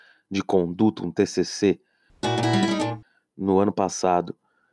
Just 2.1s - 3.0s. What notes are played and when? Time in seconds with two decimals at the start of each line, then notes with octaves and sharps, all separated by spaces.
2.23 A#2 E4 F#4
2.38 A#2
2.43 E4 F#4
2.53 G3
2.63 E4
2.68 G3 D#4
2.80 A#2 D4